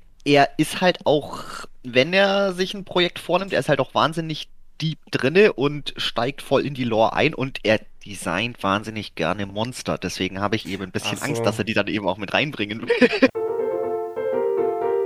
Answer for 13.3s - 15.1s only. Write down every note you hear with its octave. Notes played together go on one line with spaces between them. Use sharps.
F4 A4
G4 A#4
A4 C5
F4 A4
F4 A4
A4 C5
G4 A#4
F4 A4
G4 A#4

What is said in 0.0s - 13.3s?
er ist halt auch, wenn er sich ein Projekt vornimmt, er ist halt auch wahnsinnig deep drinne und steigt voll in die Lore ein und er designt wahnsinnig gerne Monster. Deswegen habe ich eben ein bisschen so. Angst, dass er die dann eben auch mit reinbringen will.